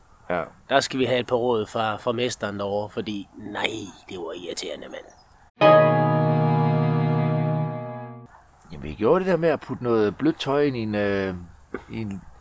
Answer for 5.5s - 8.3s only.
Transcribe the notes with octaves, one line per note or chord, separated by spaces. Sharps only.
B2 D#3 A#3 G#4 C#5 D#5 G#5 B5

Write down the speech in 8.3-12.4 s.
Jamen, vi gjorde det der med at putte noget blødt tøj ind i en, øh, i en,